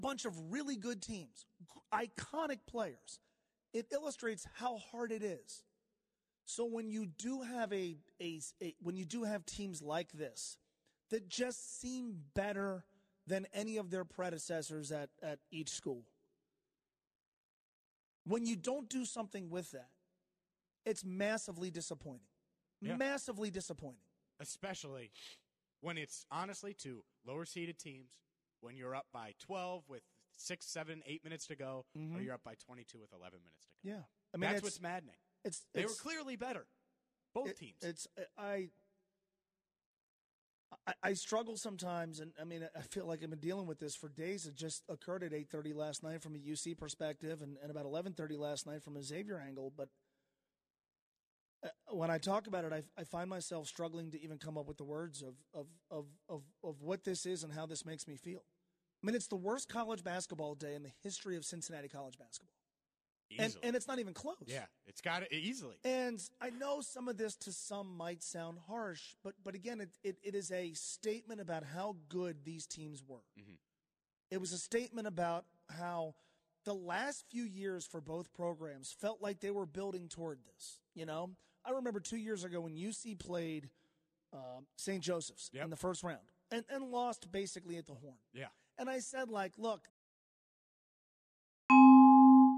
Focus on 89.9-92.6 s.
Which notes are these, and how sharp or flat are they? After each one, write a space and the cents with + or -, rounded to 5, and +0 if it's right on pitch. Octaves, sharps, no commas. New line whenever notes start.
C4 +0 G#5 +0